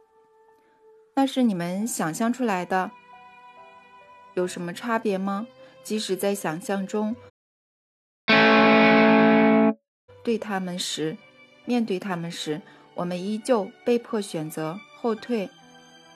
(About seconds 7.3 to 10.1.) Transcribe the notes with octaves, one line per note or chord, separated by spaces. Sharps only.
A3 C#4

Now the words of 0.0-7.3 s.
那是你们想象出来的？有什么差别吗？即使在想象中